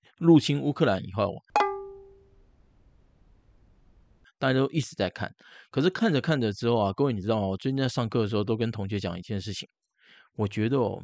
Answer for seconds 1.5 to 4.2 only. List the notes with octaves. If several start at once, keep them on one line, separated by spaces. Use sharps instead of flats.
G4 G#5